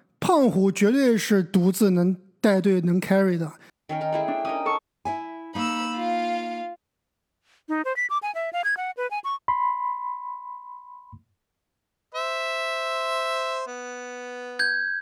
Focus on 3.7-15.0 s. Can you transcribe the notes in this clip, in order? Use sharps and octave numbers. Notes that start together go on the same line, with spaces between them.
D#3 C#4 A#4 G5
D#4 A#4
A3 E4 G#4
D4
C#4 D#4 A#4 D#6
A4 A5 C#6
E4 E5 G#5
A#3 D#4 B5 E6
F4 F5
D#4
C5
B6
D6
G#5
E5
F5
G#6
F#5
B4
G#5
C#6
B5 C6
C5 E5
B3
G6 G#6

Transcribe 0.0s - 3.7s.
胖虎绝对是独自能带队能 carry 的，